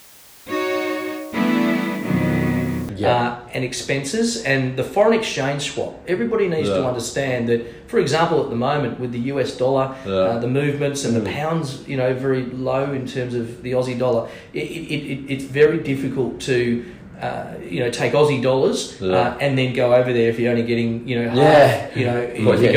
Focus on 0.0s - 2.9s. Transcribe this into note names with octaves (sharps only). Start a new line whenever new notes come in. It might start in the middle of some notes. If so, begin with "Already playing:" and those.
D#4 F#4 C#5
E3 G3 A3 B3 D4 E4
F2 B2 D#3 F#3 B3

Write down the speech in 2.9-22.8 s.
Yeah. uh, and expenses, and the foreign exchange swap. Everybody needs to understand that. For example, at the moment with the US dollar, Yeah. uh, the movements and the pounds, you know, very low in terms of the Aussie dollar. It, it, it, it's very difficult to, uh, you know, take Aussie dollars Yeah. uh, and then go over there if you're only getting, you know, half, Yeah. you know, Well, if you yeah.